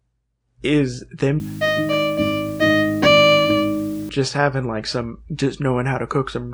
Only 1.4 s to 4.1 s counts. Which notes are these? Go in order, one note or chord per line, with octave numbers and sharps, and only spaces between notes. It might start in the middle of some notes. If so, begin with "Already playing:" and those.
Already playing: G#1
D#5
G#2 D#3
D5
G#1 D5
G#2 D#3 D#5
G#1 D5
G#2 D#3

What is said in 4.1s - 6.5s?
just having like some just knowing how to cook some